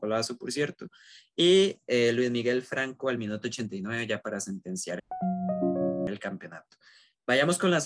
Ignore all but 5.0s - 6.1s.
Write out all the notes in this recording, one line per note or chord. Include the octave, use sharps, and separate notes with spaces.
F#5
F#3 F5
D#5
C#4 F4
C#5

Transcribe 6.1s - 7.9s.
el campeonato. Vayamos con las